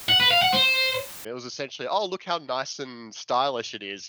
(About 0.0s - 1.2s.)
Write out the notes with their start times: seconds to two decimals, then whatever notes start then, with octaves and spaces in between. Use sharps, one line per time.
0.09 F#5
0.20 B4
0.31 F5
0.42 F#5
0.53 C5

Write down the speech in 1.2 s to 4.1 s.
It was essentially oh look how nice and stylish it is.